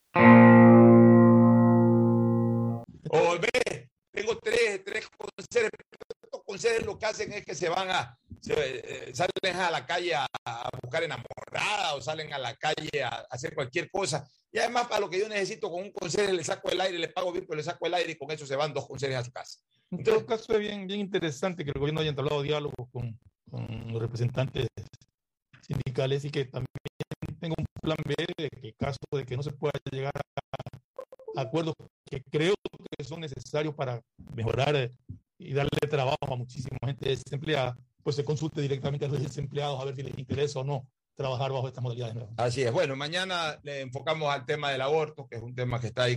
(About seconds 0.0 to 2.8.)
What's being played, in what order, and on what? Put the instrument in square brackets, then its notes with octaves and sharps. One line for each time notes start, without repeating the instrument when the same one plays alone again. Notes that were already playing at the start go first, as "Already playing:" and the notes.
[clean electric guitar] A#2 F3